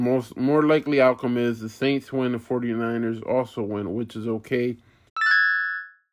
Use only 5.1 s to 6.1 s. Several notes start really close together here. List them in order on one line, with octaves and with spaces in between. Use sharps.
E6 A6 F#6 G#6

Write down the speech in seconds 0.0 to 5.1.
most more likely outcome is the Saints win, the 49ers also win, which is okay